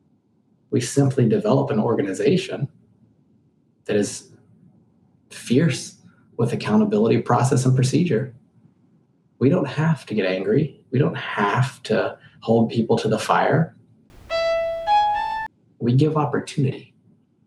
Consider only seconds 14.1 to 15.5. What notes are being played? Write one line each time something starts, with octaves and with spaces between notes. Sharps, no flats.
E5
G#5
A5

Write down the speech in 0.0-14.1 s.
we simply develop an organization that is fierce with accountability process and procedure. We don't have to get angry. We don't have to hold people to the fire.